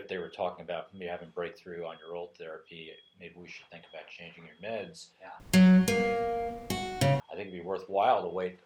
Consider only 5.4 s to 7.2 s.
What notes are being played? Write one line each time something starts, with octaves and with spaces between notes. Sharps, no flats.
F#3
A#3
F#4
C#3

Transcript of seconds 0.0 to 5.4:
if they were talking about maybe having breakthrough on your old therapy, maybe we should think about changing your meds. Yeah.